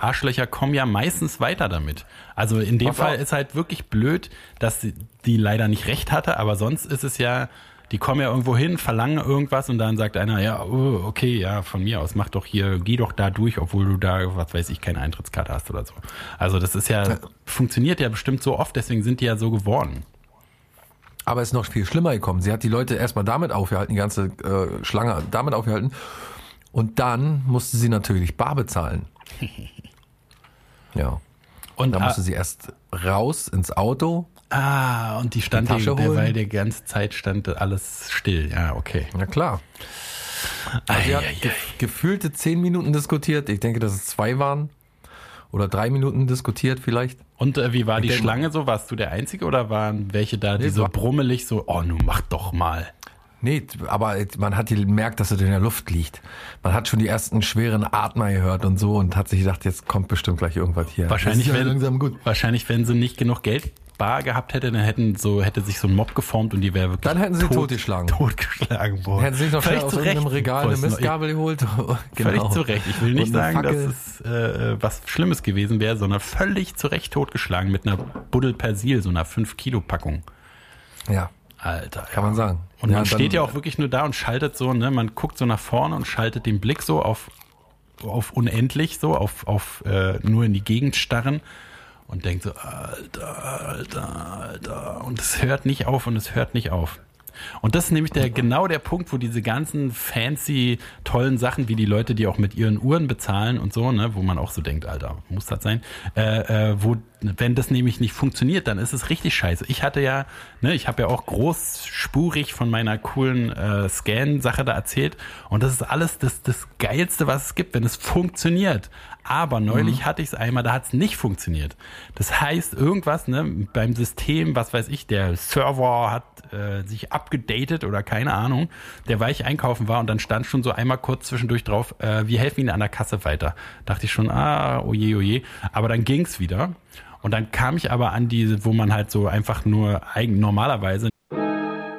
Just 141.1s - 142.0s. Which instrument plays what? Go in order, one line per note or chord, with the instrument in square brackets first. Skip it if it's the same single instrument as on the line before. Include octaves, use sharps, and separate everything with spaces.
[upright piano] E3 G#3 [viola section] D#4 A4 G#5